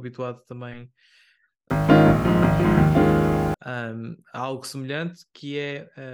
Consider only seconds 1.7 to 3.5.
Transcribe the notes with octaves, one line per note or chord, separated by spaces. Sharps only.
G#1
G#2 D#3 C#4 F4
A#1
G#2 F3
G#1
G#2 F3
D#2
D#3 G#3 C#4 F4